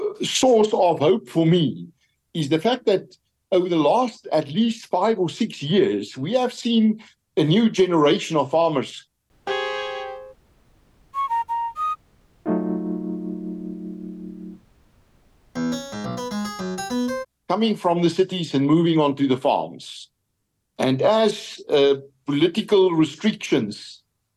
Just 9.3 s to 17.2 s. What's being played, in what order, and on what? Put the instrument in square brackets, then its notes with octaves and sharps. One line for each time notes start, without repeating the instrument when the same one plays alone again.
[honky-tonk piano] G4 [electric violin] G#4 C#5 [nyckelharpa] C5
[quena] C#6
A#5
A#5
D#6
[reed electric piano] F#3 A3 D#4 F4
[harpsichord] E2
C#4
G#2
B1
B3
G#3
G#4
F#2
G4
B3
C5